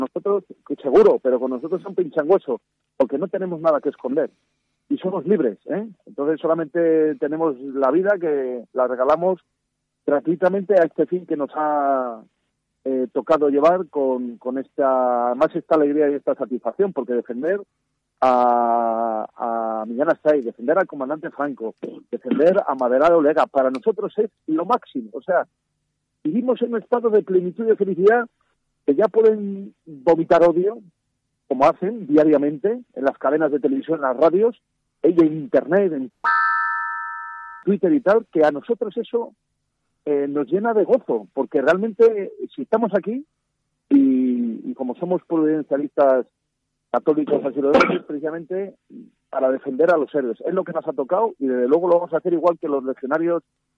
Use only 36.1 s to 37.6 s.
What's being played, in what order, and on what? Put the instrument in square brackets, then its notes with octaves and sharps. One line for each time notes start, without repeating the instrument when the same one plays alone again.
[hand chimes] A#5 D#6 E6 F#6 G6 A6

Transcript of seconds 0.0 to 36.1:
nosotros, seguro, pero con nosotros son pinchangueso, porque no tenemos nada que esconder. Y somos libres, ¿eh? Entonces solamente tenemos la vida que la regalamos gratuitamente a este fin que nos ha eh, tocado llevar con, con esta más esta alegría y esta satisfacción, porque defender a, a Millán Astray, defender al comandante Franco, defender a Maderado Olega, para nosotros es lo máximo. O sea, vivimos en un estado de plenitud y de felicidad que ya pueden vomitar odio, como hacen diariamente en las cadenas de televisión, en las radios, y en Internet, en